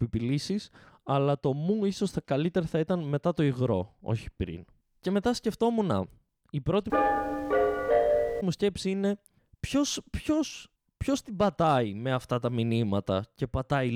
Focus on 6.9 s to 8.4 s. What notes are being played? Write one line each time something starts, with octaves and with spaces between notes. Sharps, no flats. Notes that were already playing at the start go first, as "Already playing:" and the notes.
D4 A4 C5 D#5
G#4 C5 F5
A#4 D5 F5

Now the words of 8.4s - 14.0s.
μου σκέψη είναι ποιος, ποιος Ποιος την πατάει με αυτά τα μηνύματα και πατάει